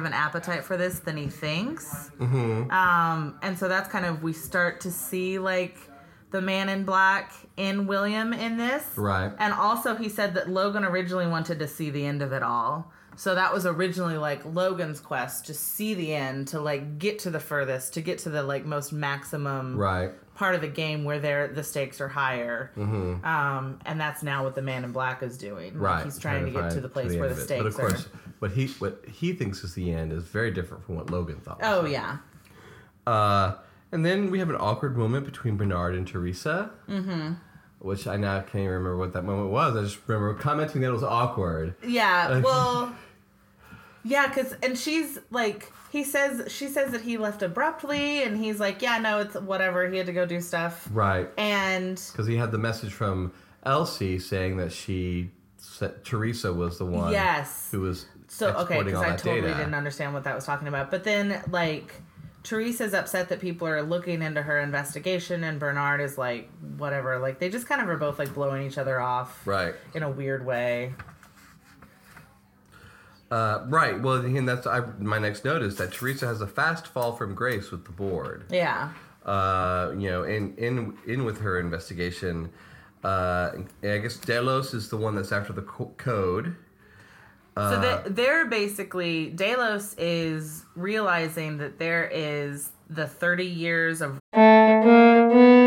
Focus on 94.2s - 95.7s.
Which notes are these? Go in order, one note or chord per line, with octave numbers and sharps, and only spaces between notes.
A3
A#3
B3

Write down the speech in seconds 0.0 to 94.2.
of an appetite for this than he thinks. Um, and so that's kind of we start to see like the man in black in William in this. Right. And also he said that Logan originally wanted to see the end of it all. So that was originally like Logan's quest to see the end, to like get to the furthest, to get to the like most maximum Right. part of the game where they're, the stakes are higher. Um, and that's now what the man in black is doing. Like, Mm-hmm. Right. he's trying to get to the place where the of it. stakes But of course, are. what he what he thinks is the end is very different from what Logan thought. was Oh the yeah. Uh, and then we have an awkward moment between Bernard and Teresa. Mm-hmm. Which I now can't even remember what that moment was. I just remember commenting that it was awkward. Yeah, well, yeah, because and she's like, he says she says that he left abruptly, and he's like, yeah, no, it's whatever. He had to go do stuff, Right. and Because he had the message from Elsie saying that she, said Teresa was the one Yes. who was so okay, because I totally data. didn't understand what that was talking about. But then like. Teresa's upset that people are looking into her investigation, and Bernard is like, whatever. Like they just kind of are both like blowing each other off, Right. in a weird way. Uh, right. Well, and that's I, my next note is that Teresa has a fast fall from grace with the board. Yeah. Uh, you know, in in in with her investigation. Uh, I guess Delos is the one that's after the co- code. So Uh, they, they're basically Delos is realizing that there is the 30 years of